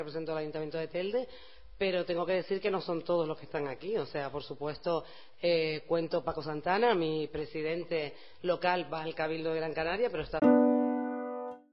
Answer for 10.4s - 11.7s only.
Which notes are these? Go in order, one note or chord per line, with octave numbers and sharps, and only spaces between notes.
B3 D4